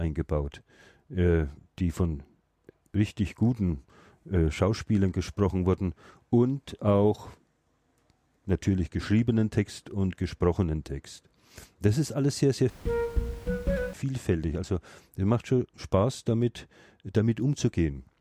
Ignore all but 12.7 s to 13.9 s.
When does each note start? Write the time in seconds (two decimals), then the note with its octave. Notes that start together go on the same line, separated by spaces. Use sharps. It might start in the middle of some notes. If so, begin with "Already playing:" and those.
12.85 A#3 A#4
13.16 A#3
13.46 F#3 B4
13.67 F#3 C#5
13.77 B4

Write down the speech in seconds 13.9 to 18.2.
vielfältig. Also es macht schon Spaß, damit, damit umzugehen.